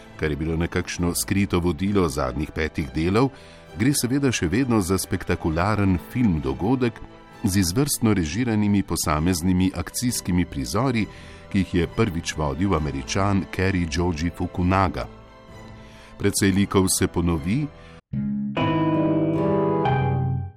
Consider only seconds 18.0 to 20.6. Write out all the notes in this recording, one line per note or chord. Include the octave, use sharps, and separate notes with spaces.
C#3 G#3
G#2 D#3 B3 C4 D#4 E4
G3
G2 C#3 E3 G3 G#4
F#2 C3 G5